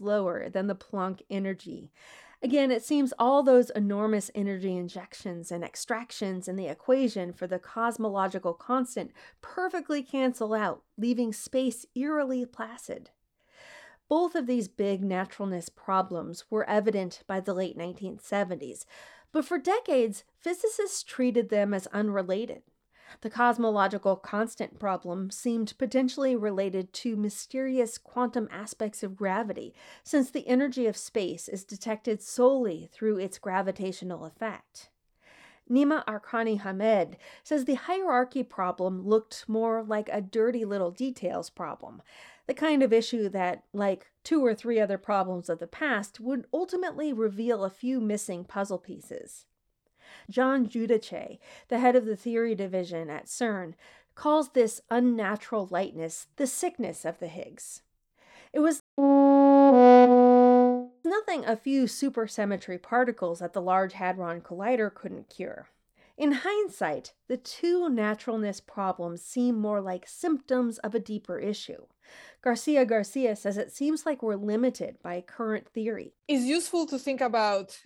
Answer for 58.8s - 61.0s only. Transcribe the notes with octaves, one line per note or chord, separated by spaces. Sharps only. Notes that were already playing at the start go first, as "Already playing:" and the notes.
C#4
B3
B3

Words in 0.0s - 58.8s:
lower than the Planck energy. Again, it seems all those enormous energy injections and extractions in the equation for the cosmological constant perfectly cancel out, leaving space eerily placid. Both of these big naturalness problems were evident by the late 1970s, but for decades, physicists treated them as unrelated. The cosmological constant problem seemed potentially related to mysterious quantum aspects of gravity, since the energy of space is detected solely through its gravitational effect. Nima Arkani Hamed says the hierarchy problem looked more like a dirty little details problem, the kind of issue that, like two or three other problems of the past, would ultimately reveal a few missing puzzle pieces. Gian Giudice, the head of the theory division at CERN, calls this unnatural lightness the sickness of the Higgs. It was